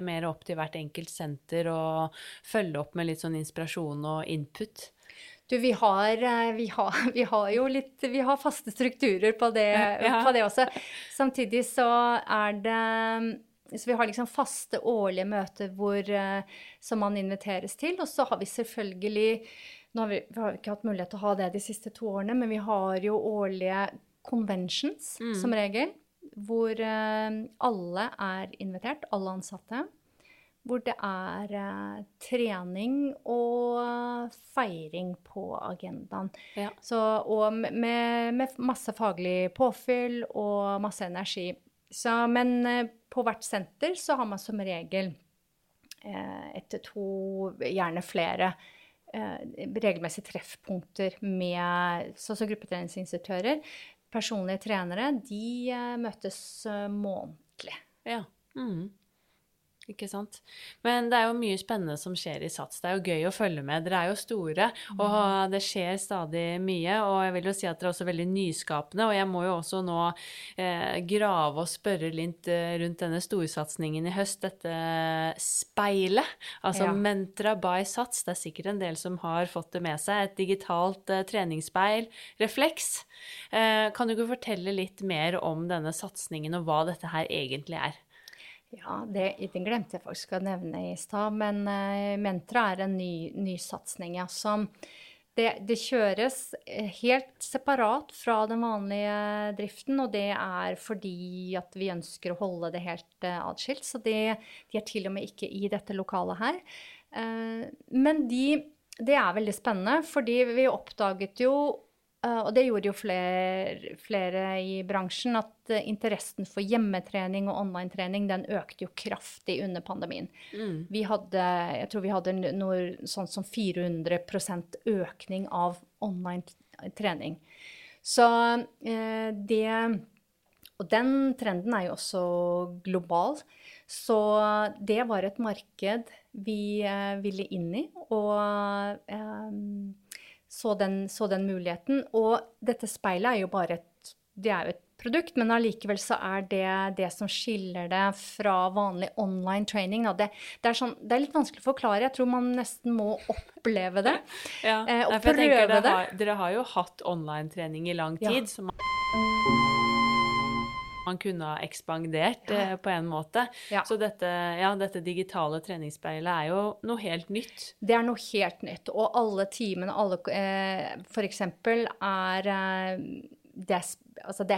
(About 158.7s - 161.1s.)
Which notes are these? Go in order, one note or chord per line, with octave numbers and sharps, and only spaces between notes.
C6
A3
A#2 C#3